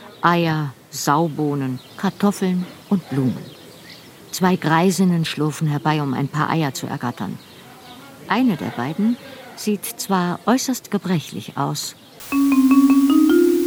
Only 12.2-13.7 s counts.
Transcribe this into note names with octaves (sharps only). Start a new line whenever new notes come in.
C#4
C4
C#4
C#4
D#4
F4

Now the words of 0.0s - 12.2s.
Eier, Saubohnen, Kartoffeln und Blumen. Zwei Greisinnen schlurfen herbei, um ein paar Eier zu ergattern. Eine der beiden sieht zwar äußerst gebrechlich aus,